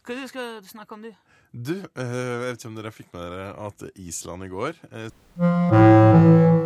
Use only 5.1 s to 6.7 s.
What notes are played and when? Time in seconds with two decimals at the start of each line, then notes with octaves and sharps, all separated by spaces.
5.38 F3
5.71 A2
6.13 E3